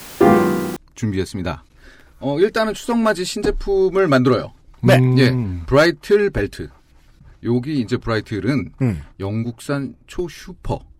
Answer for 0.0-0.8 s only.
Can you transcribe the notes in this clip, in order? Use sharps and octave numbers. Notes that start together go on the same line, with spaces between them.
F#2 D#3 G#3 B3 F4 G4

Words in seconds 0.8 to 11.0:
준비했습니다. 어, 일단은 추석 맞이 신제품을 만들어요. 네. 예. 브라이틀 벨트. 여기 이제 브라이틀은 음. 영국산 초슈퍼